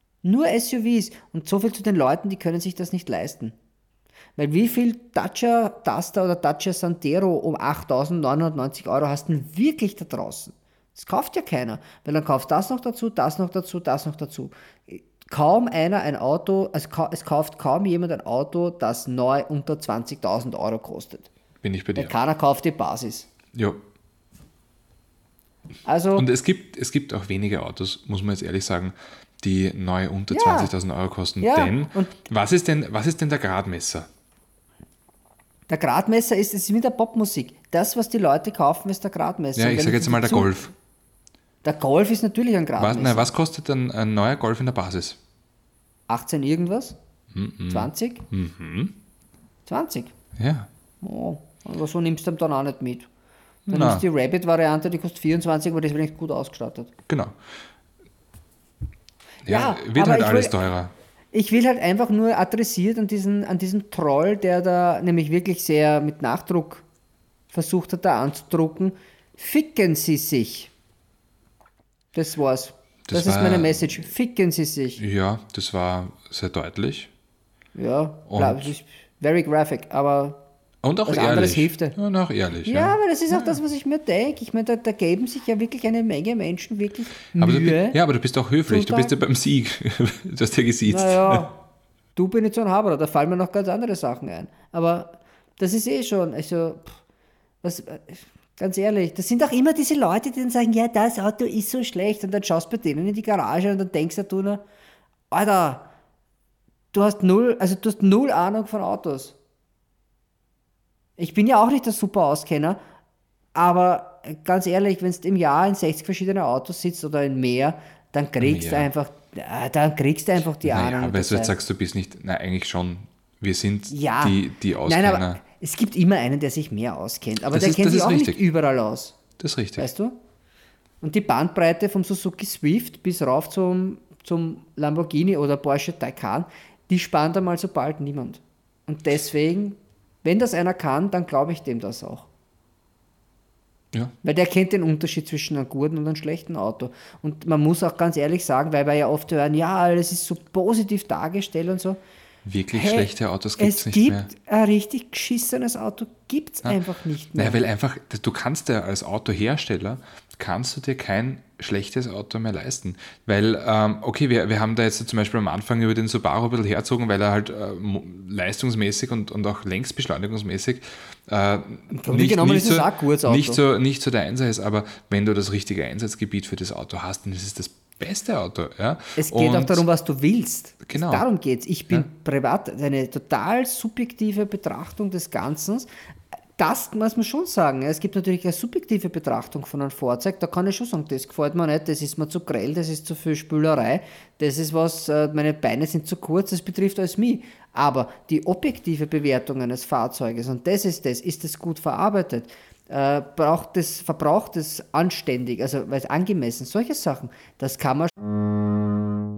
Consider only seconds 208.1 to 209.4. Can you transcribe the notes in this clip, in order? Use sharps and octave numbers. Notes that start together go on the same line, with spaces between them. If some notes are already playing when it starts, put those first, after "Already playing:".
G#2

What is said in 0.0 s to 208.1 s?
Nur SUVs. Und so viel zu den Leuten, die können sich das nicht leisten. Weil wie viel Dacia Duster oder Dacia Sandero um 8.990 Euro hast du denn wirklich da draußen? Das kauft ja keiner. Weil dann kauft das noch dazu, das noch dazu, das noch dazu. Kaum einer ein Auto, also es kauft kaum jemand ein Auto, das neu unter 20.000 Euro kostet. Bin ich bei Weil dir. keiner kauft die Basis. Ja. Also, Und es gibt, es gibt auch wenige Autos, muss man jetzt ehrlich sagen, die neu unter Ja. 20.000 Euro kosten. Ja, Denn, und- was ist, denn, was ist denn der Gradmesser? Der Gradmesser ist, es ist mit der Popmusik. Das, was die Leute kaufen, ist der Gradmesser. Ja, ich sage jetzt mal der Golf. Der Golf ist natürlich ein Was, Gradmesser. nein, was kostet denn ein neuer Golf in der Basis? 18 irgendwas? Mhm. 20? 20. Ja. Oh, aber so nimmst du dann auch nicht mit. Dann nimmst du die Rabbit-Variante, die kostet 24, aber die ist wenigstens gut ausgestattet. Genau. Ja, Ja, wird halt alles will- teurer. Ich will halt einfach nur adressiert an diesen, an diesen Troll, der da nämlich wirklich sehr mit Nachdruck versucht hat, da anzudrucken. Ficken Sie sich. Das war's. Das, Das ist war- meine Message. Ficken Sie sich. Ja, das war sehr deutlich. Ja, Und- das ist very graphic, aber Und auch Was anderes ehrlich. hilft. Und auch ehrlich. ja, Ja. aber das ist auch das, was ich mir denke. Ich meine, da, da geben sich ja wirklich eine Menge Menschen wirklich Aber du, Mühe. bi- ja, aber du bist auch höflich. Du bist ja beim Sieg. Du hast ja gesiezt. Naja, du bin ich so ein Haberer, da fallen mir noch ganz andere Sachen ein. Aber das ist eh schon, also, was, äh, ganz ehrlich, das sind auch immer diese Leute, die dann sagen, ja, das Auto ist so schlecht und dann schaust du bei denen in die Garage und dann denkst du nur, Alter, du hast null, also du hast null Ahnung von Autos. Ich bin ja auch nicht der super Auskenner, aber ganz ehrlich, wenn du im Jahr in 60 verschiedene Autos sitzt oder in mehr, dann kriegst du Mehr. einfach, äh, dann kriegst du einfach die Ahnung. Naja, das du jetzt sagst, du bist nicht, na eigentlich schon, wir sind ja, die, die Nein, Auskenner. aber es gibt immer einen, der sich mehr auskennt, aber Das der ist- kennt sich auch richtig. nicht überall aus, das ist richtig. weißt du? Und die Bandbreite vom Suzuki Swift bis rauf zum, zum Lamborghini oder Porsche Taycan, die spannt einmal so bald niemand. Und deswegen, wenn das einer kann, dann glaube ich dem das auch. Ja. Weil der kennt den Unterschied zwischen einem guten und einem schlechten Auto. Und man muss auch ganz ehrlich sagen, weil wir ja oft hören, ja, alles ist so positiv dargestellt und so. Wirklich Hey, schlechte Autos gibt es nicht gibt mehr. ein richtig geschissenes Auto, gibt es einfach nicht mehr. Naja, weil einfach, du kannst ja als Autohersteller, kannst du dir kein schlechtes Auto mehr leisten. Weil, ähm, okay, wir, wir haben da jetzt zum Beispiel am Anfang über den Subaru ein bisschen herzogen, weil er halt äh, leistungsmäßig und, und auch längsbeschleunigungsmäßig äh, genommen auch ein gutes Auto. nicht, so, nicht so der Einser ist, aber wenn du das richtige Einsatzgebiet für das Auto hast, dann ist es das beste Auto. Ja? Es geht auch Und- darum, was du willst. Genau. Darum geht es. Ich bin privat eine total subjektive Betrachtung des Ganzen. Das muss man schon sagen. Es gibt natürlich eine subjektive Betrachtung von einem Fahrzeug. Da kann ich schon sagen, das gefällt mir nicht, das ist mir zu grell, das ist zu viel Spülerei, das ist was, äh, meine Beine sind zu kurz, das betrifft alles mich. Aber die objektive Bewertung eines Fahrzeuges, und das ist das, ist es gut verarbeitet, äh, braucht es, verbraucht es anständig, also weil es angemessen, solche Sachen, das kann man